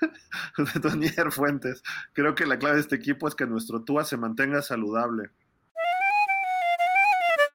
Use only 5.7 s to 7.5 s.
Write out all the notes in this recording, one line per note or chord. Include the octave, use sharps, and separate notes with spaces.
E5
F5
F#5
G5
G#5
G5
F#5
F5
F5
F#5
G5
G#5
F#5
F5
E5
D5